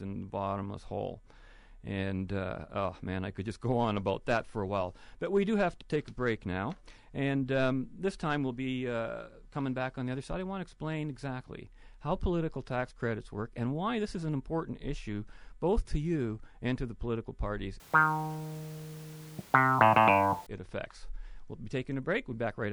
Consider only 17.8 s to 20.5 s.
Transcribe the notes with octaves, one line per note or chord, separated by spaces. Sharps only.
D#3
C3
A2
A2
G2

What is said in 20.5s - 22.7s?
it affects. We'll be taking a break. We'll be back right